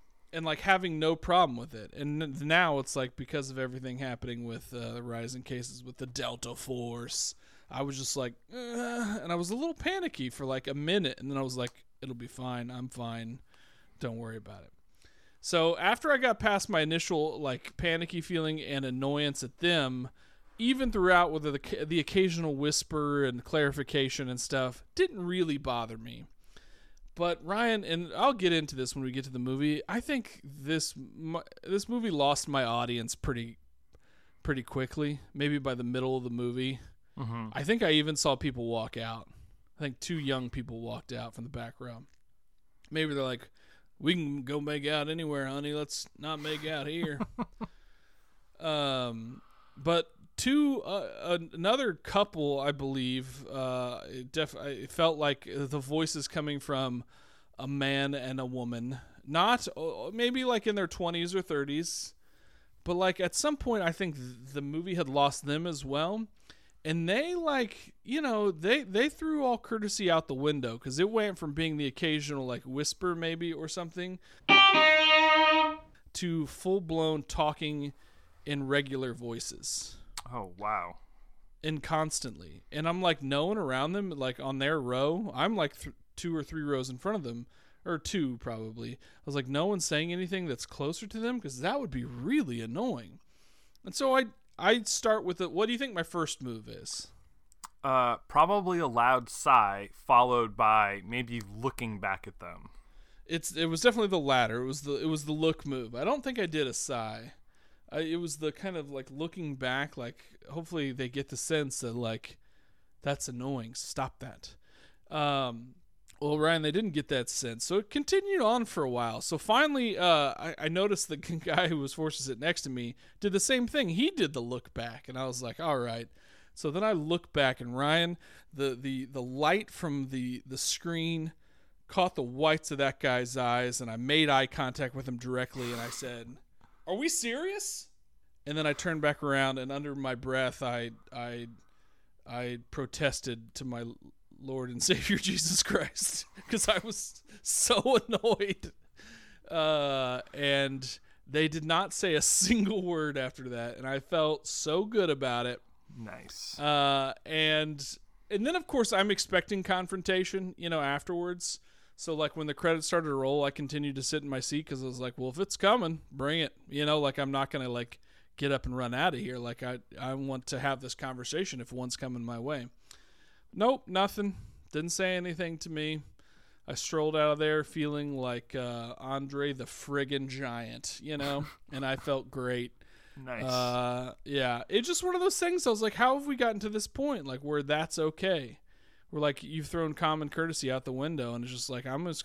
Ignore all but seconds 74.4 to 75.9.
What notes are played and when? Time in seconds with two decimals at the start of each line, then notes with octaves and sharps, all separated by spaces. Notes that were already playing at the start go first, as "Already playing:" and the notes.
74.50 G4
74.75 D#4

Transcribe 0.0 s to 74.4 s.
and like having no problem with it. And now it's like because of everything happening with uh, the rising cases with the Delta Force, I was just like, and I was a little panicky for like a minute, and then I was like, it'll be fine. I'm fine. Don't worry about it. So after I got past my initial like panicky feeling and annoyance at them, even throughout with the the occasional whisper and clarification and stuff, didn't really bother me. But Ryan, and I'll get into this when we get to the movie. I think this mu- this movie lost my audience pretty pretty quickly. Maybe by the middle of the movie, I think I even saw people walk out. I think two young people walked out from the back row. Maybe they're like, "We can go make out anywhere, honey. Let's not make out here." um, but two uh, another couple, I believe, uh, it, def- it felt like the voices coming from a man and a woman, not uh, maybe like in their twenties or thirties, but like at some point, I think th- the movie had lost them as well. And they like, you know, they they threw all courtesy out the window because it went from being the occasional like whisper maybe or something